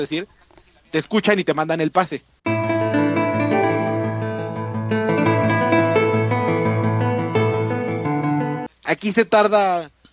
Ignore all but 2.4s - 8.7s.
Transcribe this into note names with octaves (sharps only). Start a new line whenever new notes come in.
A2 E4
A2
E4
A3
E3 D4
A2 E4
A2
D4
A3 G4
E4
E3
A2
A2
A3
E3
A2
A2
A3
E3
D4
A2 E4
A2
E4
B3
E4
E3
A2 A4
A2
B3
E3
A2
A2
B3
E3
A2 A4
A2
B3
E3
D3
D3
B3